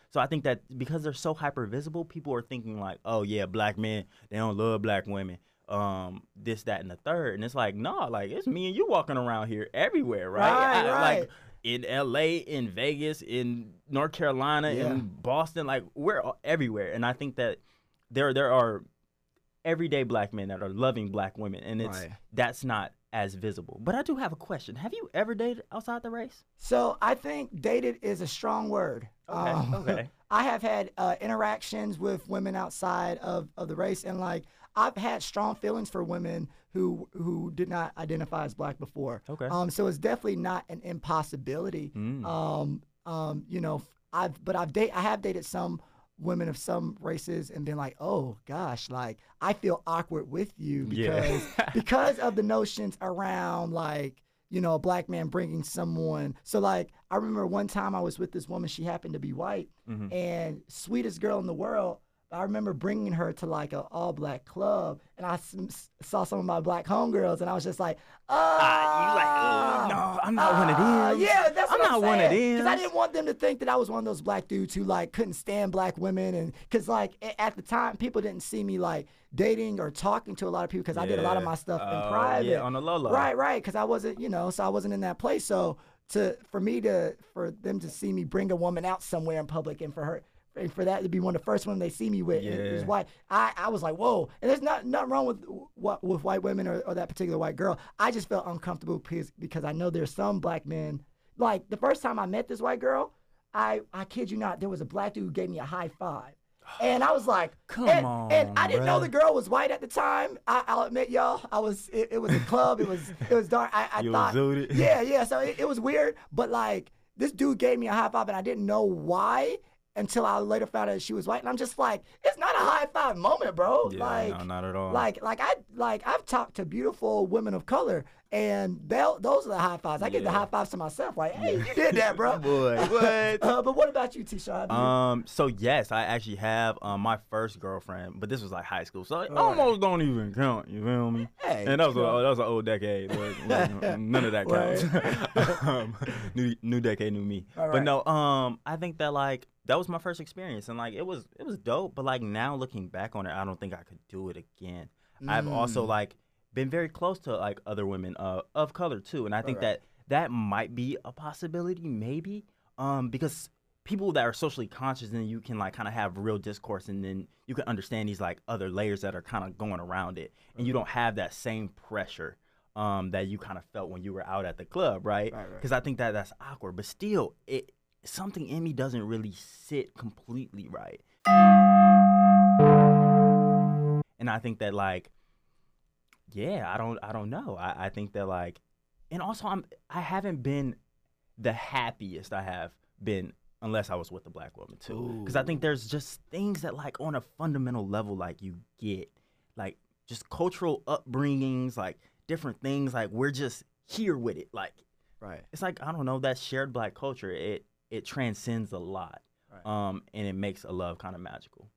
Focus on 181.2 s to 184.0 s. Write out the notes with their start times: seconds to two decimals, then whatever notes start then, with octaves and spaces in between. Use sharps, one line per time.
181.25 G3 F5 D#6
182.59 D3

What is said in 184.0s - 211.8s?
and i think that like yeah i don't i don't know i, I think that like and also i'm i haven't been the happiest I have been unless I was with a black woman too. Because I think there's just things that like on a fundamental level like you get like just cultural upbringings, like different things. Like we're just here with it. Like right. it's like I don't know that shared black culture. It it transcends a lot, um, and it makes a love kind of magical.